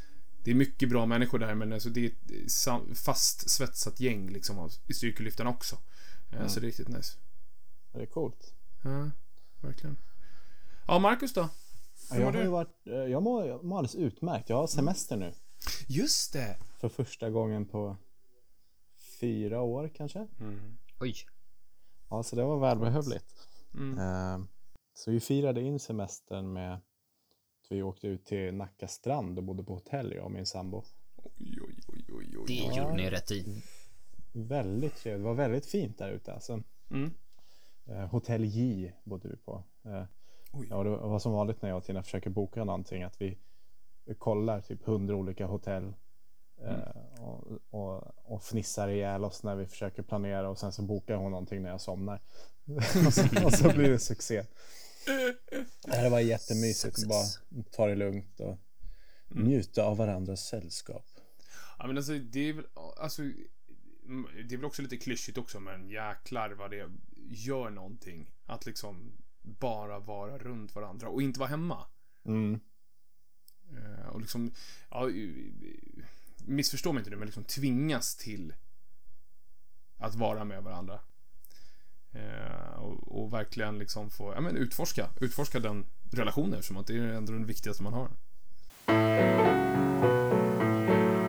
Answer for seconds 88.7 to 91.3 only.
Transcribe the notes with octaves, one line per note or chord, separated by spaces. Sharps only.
A2 E4
F#3 B3
A4
C#2 F#4
C#3 F#3
B2 F#4 B4
F#3 A3
A2
F#3 A3